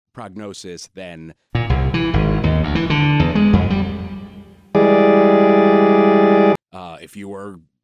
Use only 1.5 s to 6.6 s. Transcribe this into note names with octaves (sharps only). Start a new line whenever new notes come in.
A#2
C2
E3
G#1
D#2
D2
E3
D3
E2
G#3
F2
G3
E3 G3 G#3 G#4 D5